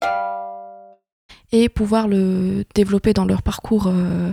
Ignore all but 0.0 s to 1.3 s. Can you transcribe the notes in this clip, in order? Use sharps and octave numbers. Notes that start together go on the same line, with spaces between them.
G3 F5